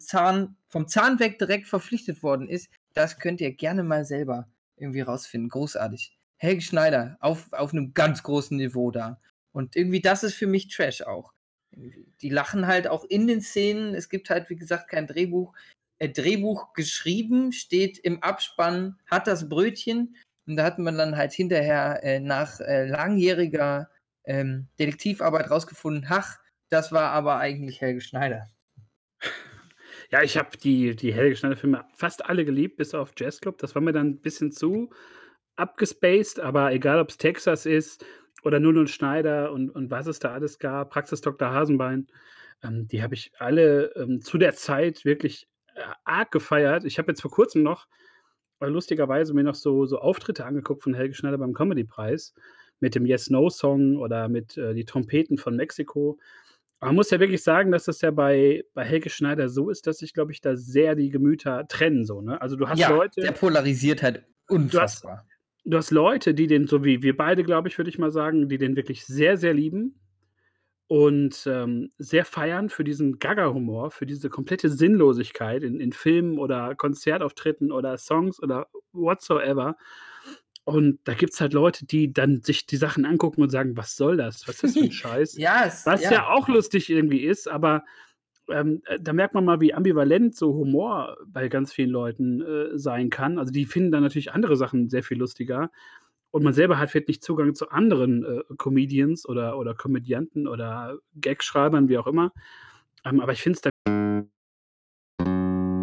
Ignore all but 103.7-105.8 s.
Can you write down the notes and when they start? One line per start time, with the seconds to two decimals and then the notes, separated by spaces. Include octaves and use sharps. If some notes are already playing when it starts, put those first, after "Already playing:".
103.86 G#2
105.20 F2
105.26 F#2